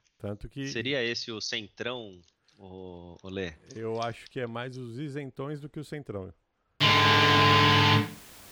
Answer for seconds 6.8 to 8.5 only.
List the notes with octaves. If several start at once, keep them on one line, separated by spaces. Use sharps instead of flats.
G#2 D3